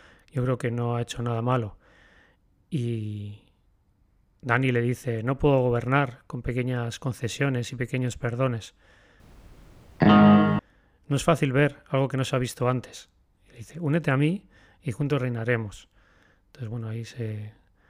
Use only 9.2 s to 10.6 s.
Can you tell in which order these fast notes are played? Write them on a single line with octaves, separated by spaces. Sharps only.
E2 G#2 D#3